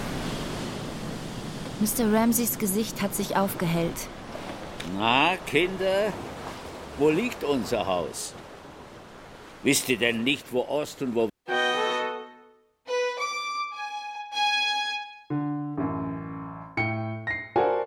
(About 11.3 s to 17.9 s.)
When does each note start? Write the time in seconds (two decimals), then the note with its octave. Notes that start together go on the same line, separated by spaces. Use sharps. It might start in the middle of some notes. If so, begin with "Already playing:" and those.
11.49 B3 F#4 D#5 G5
11.77 F#4 A4
12.87 B4
13.19 D6
13.75 G#5
14.33 G#5
15.30 D3
15.77 A1 F#2
16.77 A2 G5 C#7
17.27 A#6 C7
17.56 F#4 A4 A#4 C5 D5 G#5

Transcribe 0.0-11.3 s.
Mr. Ramseys Gesicht hat sich aufgehellt. Na, Kinder, wo liegt unser Haus? Wisst ihr denn nicht, wo Ost und wo